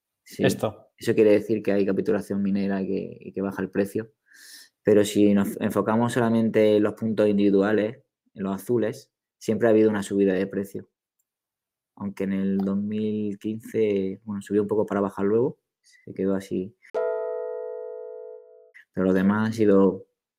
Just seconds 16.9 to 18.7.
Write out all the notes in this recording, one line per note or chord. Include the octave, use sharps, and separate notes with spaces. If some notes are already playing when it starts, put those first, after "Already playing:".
A4 B4 E5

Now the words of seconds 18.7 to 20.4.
Pero lo demás ha sido